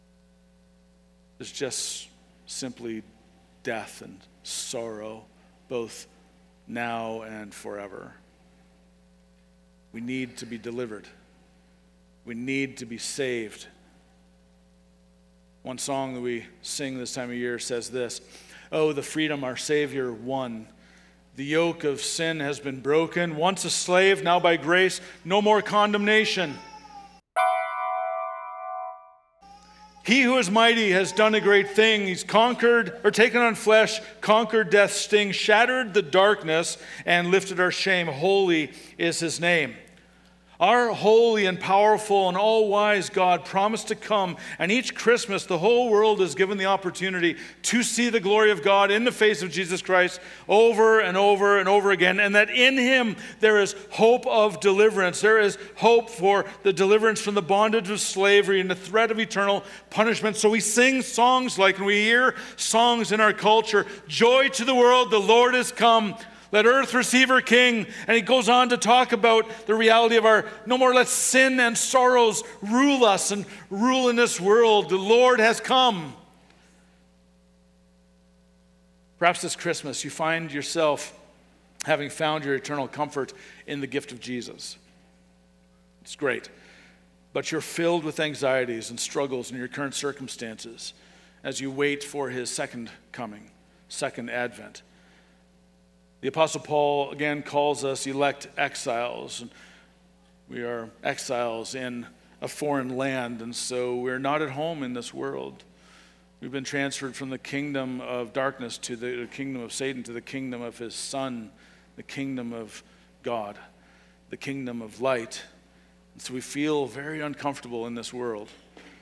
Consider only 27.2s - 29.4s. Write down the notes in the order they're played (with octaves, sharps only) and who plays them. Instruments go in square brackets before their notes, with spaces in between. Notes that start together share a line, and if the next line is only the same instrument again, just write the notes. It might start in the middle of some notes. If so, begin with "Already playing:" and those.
[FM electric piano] E5 F#5 B5 C6 D6